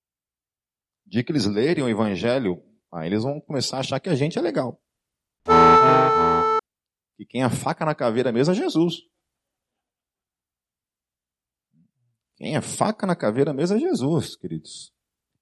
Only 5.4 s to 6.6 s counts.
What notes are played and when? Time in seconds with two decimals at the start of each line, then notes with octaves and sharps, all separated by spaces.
5.48 E2 A4
5.81 C3
5.86 D#3
6.14 E2